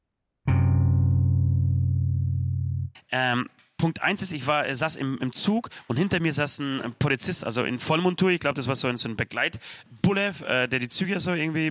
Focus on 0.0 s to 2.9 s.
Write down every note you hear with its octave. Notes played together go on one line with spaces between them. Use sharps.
F#2 C3